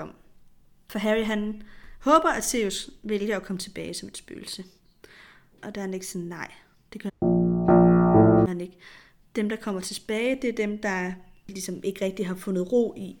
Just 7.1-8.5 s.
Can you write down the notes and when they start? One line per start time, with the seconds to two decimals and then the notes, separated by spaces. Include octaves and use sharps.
7.22 A#1
7.68 A#1
8.14 A2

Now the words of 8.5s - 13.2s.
han ikke. Dem, der kommer tilbage, det er dem, der ligesom ikke rigtig har fundet ro i,